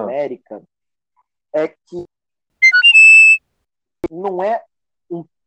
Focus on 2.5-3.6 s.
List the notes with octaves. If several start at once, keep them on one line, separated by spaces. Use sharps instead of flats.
C7
F#6
F7
E7